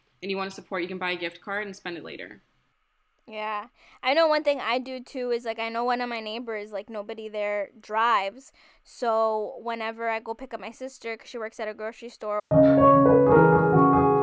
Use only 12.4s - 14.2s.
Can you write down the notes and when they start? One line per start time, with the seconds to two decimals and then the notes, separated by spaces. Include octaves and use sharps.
12.51 C#3 D#5
12.78 C#5
12.92 C#3
13.06 B4
13.26 G#4
13.32 E3 A#4
13.52 G#4
13.72 C#3 F#4
13.93 G#4